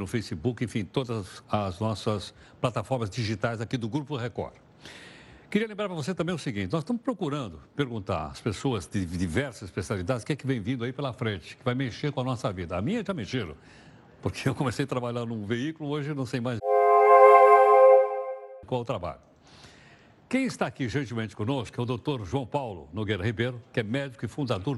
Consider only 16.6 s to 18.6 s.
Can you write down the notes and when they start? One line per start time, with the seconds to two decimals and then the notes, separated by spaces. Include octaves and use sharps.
16.61 G#4 C5 F5 G5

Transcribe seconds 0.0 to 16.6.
no Facebook, enfim, todas as nossas plataformas digitais aqui do Grupo Record. Queria lembrar para você também o seguinte: nós estamos procurando perguntar às pessoas de diversas especialidades o que é que vem vindo aí pela frente, que vai mexer com a nossa vida. A minha já mexeram, porque eu comecei a trabalhar num veículo, hoje não sei mais